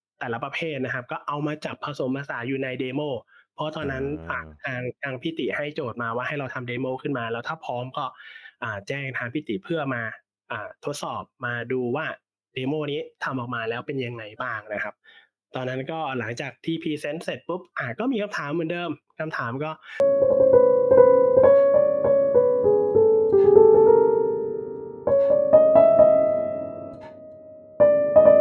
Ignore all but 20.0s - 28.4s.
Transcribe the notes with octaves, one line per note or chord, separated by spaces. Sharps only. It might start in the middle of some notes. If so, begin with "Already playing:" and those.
Already playing: C#5
C5
C#5
C5
B4
C5
B4
C5
C#5
D5
C#5
B4
G#4
A4
G4
G#4
A4
A4
A#4
C#5
D5
D#5
E5
D#5
D5
D#5
D5